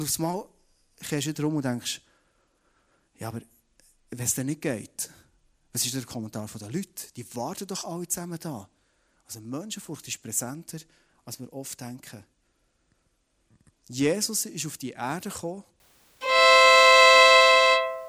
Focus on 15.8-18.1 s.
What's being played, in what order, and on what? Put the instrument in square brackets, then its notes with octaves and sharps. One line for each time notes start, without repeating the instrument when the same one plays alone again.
[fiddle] C5 E5